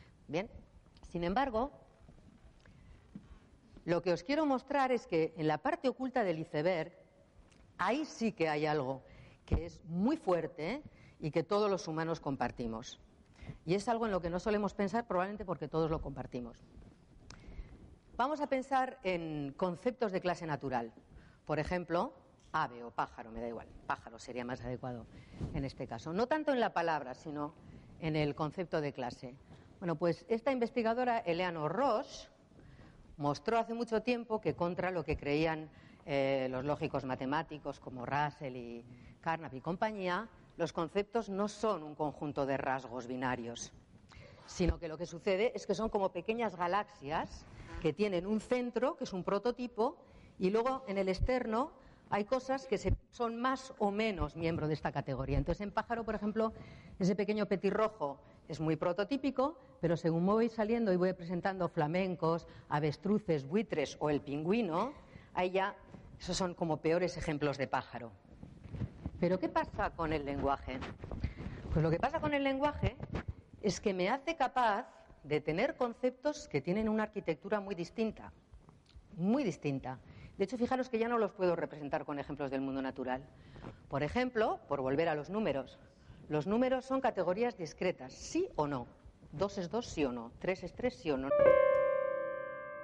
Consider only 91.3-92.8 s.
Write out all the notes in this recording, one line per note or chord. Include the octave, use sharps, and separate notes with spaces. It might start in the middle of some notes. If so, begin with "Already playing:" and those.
Already playing: D5
C#5
C5